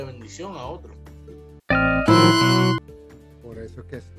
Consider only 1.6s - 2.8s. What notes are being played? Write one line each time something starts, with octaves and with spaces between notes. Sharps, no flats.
A1 C4 D5 D#5 F6
A2 D#3 F3 F#3 E4 C6 F#6
B2 F#3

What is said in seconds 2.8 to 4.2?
Por eso es que es